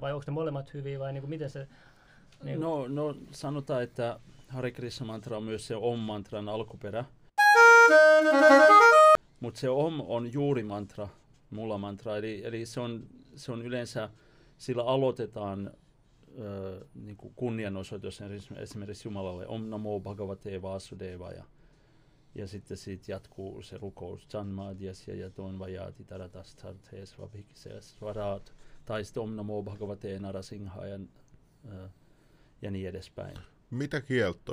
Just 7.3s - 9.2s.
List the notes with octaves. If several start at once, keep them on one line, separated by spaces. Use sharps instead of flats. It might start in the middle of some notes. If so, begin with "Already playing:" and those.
G#5
A#4
D#4
D#4
C#4
D#4
C#4
D#4
G#4
A#4
D#5